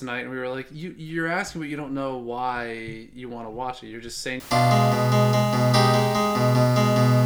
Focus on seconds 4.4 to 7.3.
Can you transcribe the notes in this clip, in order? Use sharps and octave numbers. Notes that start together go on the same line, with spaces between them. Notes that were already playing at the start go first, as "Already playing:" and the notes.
B2 D4 F4
G#3
B2
G#3
G#3
B2
G#3 D#4 G4
G#3
G#3
B2
B2
G#3
B2